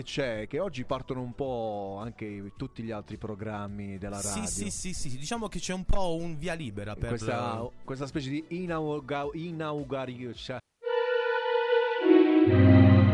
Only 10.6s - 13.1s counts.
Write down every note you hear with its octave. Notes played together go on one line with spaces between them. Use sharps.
A#4 B4 A5 F#6
D#4 E4 F#4
G2 A#2 C4 D#5 B6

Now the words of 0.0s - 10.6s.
c'è? Che oggi partono un po' anche tutti gli altri programmi della radio. Sì, sì, sì, sì, diciamo che c'è un po' un via libera per Questa, questa specie di inauga, inauguri-